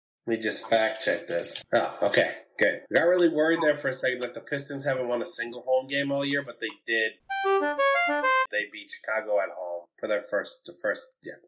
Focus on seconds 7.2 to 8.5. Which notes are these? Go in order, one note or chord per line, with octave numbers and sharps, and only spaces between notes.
G5
G4
D4
C#5
F5
D4
C5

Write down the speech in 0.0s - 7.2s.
Let me just fact check this. Oh, okay. Good. We got really worried there for a second that the Pistons haven't won a single home game all year, but they did.